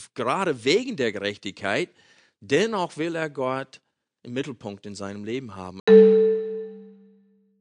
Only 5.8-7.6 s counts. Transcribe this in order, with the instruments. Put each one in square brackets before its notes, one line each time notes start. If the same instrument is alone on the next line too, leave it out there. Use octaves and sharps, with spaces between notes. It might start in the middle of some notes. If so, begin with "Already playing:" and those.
[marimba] G3 A4